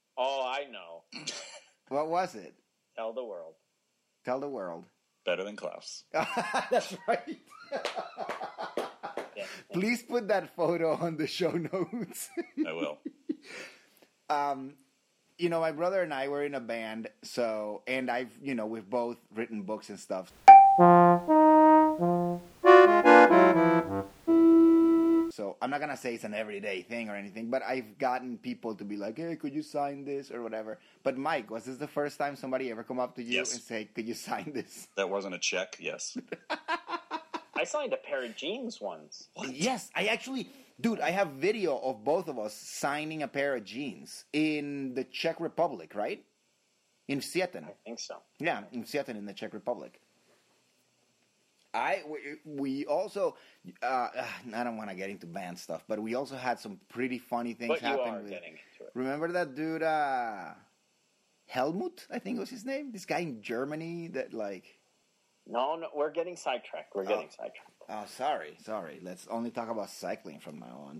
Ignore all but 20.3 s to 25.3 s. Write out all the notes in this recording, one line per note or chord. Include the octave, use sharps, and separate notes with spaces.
G5
F3
D#4
F3
F4 F#4 D5
G#3 F4
A#3 D4 F4 B4 F5 G#5
F#3 G#3 E4 F4
E3 F3 E4
G2
E4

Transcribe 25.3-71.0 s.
So I'm not gonna say it's an everyday thing or anything, but I've gotten people to be like, "Hey, could you sign this or whatever?" But Mike, was this the first time somebody ever come up to you Yes. and say, "Could you sign this?" That wasn't a check. Yes. I signed a pair of jeans once. Yes, I actually, dude, I have video of both of us signing a pair of jeans in the Czech Republic, right? In Sieten. I think so. Yeah, in Sieten in the Czech Republic. I we, we also uh, I don't want to get into band stuff, but we also had some pretty funny things But you happen. are with- getting it. Remember that dude uh, Helmut? I think was his name. This guy in Germany that like. No, no, we're getting sidetracked. We're getting Oh. sidetracked. Oh, sorry, sorry. Let's only talk about cycling from now on.